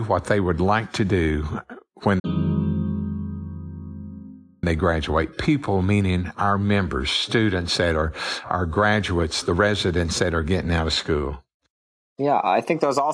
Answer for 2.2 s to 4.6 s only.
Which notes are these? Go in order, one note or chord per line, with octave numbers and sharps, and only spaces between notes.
F2 D#3 E3 F#3 G#3 C4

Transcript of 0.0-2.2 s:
what they would like to do when